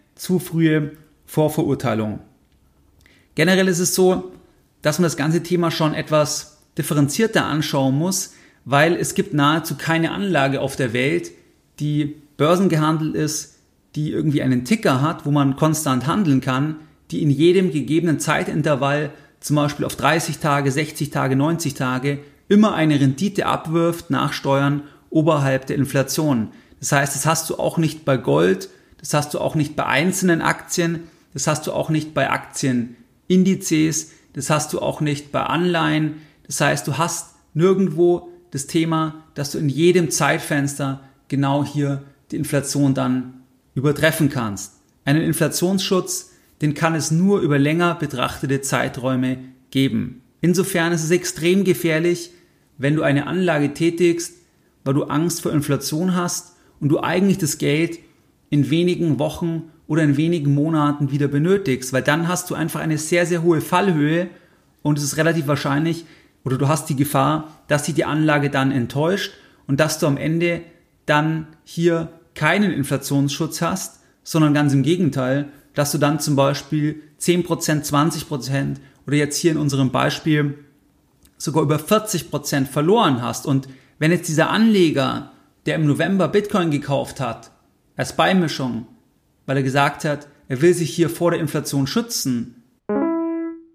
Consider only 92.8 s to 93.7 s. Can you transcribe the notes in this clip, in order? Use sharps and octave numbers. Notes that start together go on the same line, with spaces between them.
G#3
C#4
E4